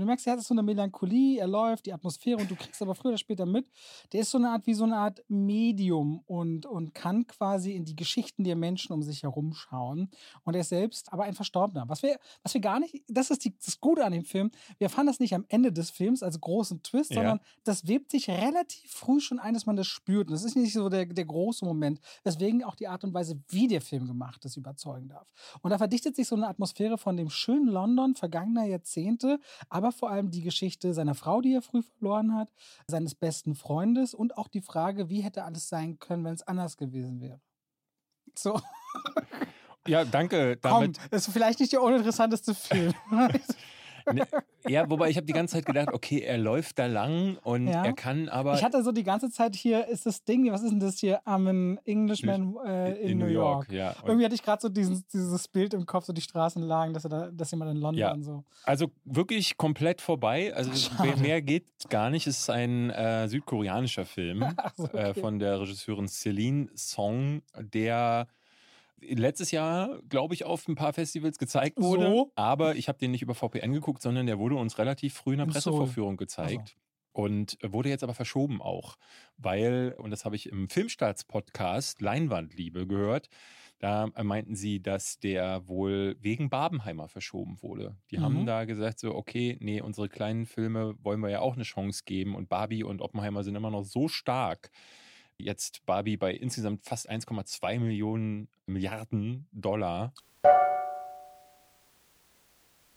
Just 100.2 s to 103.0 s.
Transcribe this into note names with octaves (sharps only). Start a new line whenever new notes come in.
D5 F5 F#5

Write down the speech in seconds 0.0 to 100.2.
Du merkst, er hat so eine Melancholie, er läuft, die Atmosphäre und du kriegst aber früher oder später mit, der ist so eine Art wie so eine Art Medium und, und kann quasi in die Geschichten der Menschen um sich herum schauen. Und er ist selbst aber ein Verstorbener. Was wir, was wir gar nicht, das ist die, das Gute an dem Film, wir erfahren das nicht am Ende des Films als großen Twist, Ja. sondern das webt sich relativ früh schon ein, dass man das spürt. Und das ist nicht so der, der große Moment, weswegen auch die Art und Weise, wie der Film gemacht ist, überzeugen darf. Und da verdichtet sich so eine Atmosphäre von dem schönen London vergangener Jahrzehnte, aber vor allem die Geschichte seiner Frau, die er früh verloren hat, seines besten Freundes und auch die Frage, wie hätte alles sein können, wenn es anders gewesen wäre. So, Ja, danke. komm, Damit, das ist vielleicht nicht der uninteressanteste Film. ne, ja, wobei ich habe die ganze Zeit gedacht, okay, er läuft da lang und Ja. er kann aber ich hatte so die ganze Zeit hier, ist das Ding, was ist denn das hier? I'm an Englishman äh, in, New York. ja. Und Irgendwie hatte ich gerade so dieses, dieses Bild im Kopf, so die Straßenlagen, dass, er da, dass jemand in London Ja. so. Also wirklich komplett vorbei. Also Schade. mehr, geht gar nicht. Es ist ein äh, südkoreanischer Film so, äh, okay. von der Regisseurin Celine Song, der letztes Jahr, glaube ich, auf ein paar Festivals gezeigt wurde. So? Aber ich habe den nicht über VPN geguckt, sondern der wurde uns relativ früh in der. Pressevorführung gezeigt. Und wurde jetzt aber verschoben auch, weil, und das habe ich im Filmstarts-Podcast Leinwandliebe gehört, da meinten sie, dass der wohl wegen Barbenheimer verschoben wurde. Die Mhm. haben da gesagt, so, okay, nee, unsere kleinen Filme wollen wir ja auch eine Chance geben und Barbie und Oppenheimer sind immer noch so stark. Jetzt Barbie bei insgesamt fast 1,2 Millionen Milliarden Dollar.